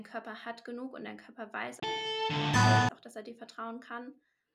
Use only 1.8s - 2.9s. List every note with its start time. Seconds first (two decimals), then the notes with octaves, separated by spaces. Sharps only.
1.84 A4
2.30 C#2 D3
2.54 F#2 A2 B3 A5
2.66 F#2 B2